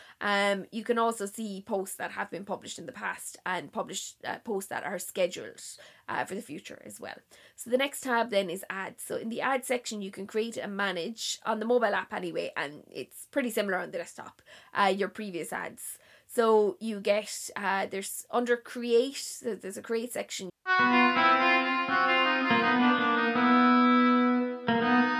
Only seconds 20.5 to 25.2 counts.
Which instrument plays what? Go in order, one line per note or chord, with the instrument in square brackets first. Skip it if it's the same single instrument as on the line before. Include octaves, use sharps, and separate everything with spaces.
[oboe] F#4
[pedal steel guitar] B3
[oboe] F4
[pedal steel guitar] C4 [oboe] E4
[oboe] F4
F4
[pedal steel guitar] C4 [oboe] F#4
[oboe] F4
D#4
F4
[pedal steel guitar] A#3
[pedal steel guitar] B3 [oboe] D#4
[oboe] D4
[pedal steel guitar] A#3 [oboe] D4
[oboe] D#4
[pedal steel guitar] B3 [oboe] E4
[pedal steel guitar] A#3
[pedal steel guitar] B3 [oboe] D#4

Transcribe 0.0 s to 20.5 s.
Um, you can also see posts that have been published in the past and published uh, posts that are scheduled uh, for the future as well. So the next tab then is ads. So in the ad section, you can create and manage on the mobile app anyway, and it's pretty similar on the desktop. Uh, your previous ads. So you get uh, there's under create there's a create section.